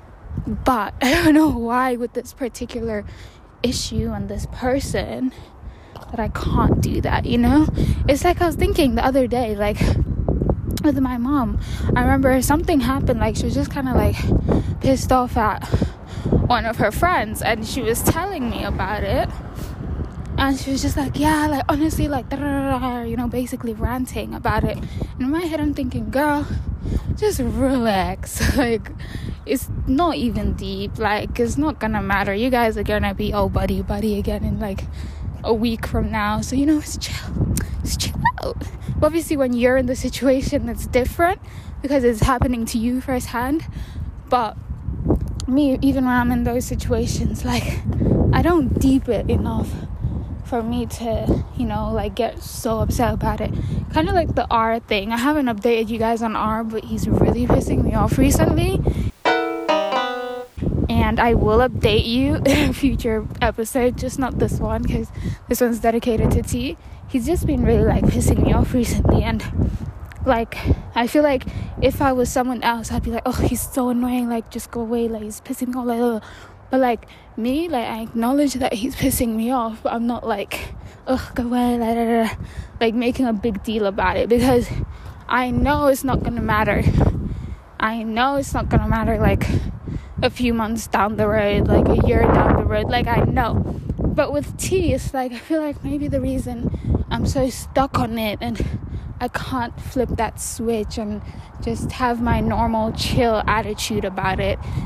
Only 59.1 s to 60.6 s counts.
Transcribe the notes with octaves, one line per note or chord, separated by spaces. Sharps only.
E4 A4 A#4 F#5
G3 D#4
B3 C4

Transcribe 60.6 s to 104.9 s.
And I will update you in a future episode, just not this one, because this one's dedicated to T. He's just been really like pissing me off recently, and like I feel like if I was someone else, I'd be like, oh, he's so annoying, like just go away, like he's pissing me off, like. But like me, like I acknowledge that he's pissing me off, but I'm not like, ugh, go away, la, la, la, like making a big deal about it because I know it's not gonna matter. I know it's not gonna matter like a few months down the road, like a year down the road, like I know. But with T, it's like I feel like maybe the reason I'm so stuck on it and I can't flip that switch and just have my normal chill attitude about it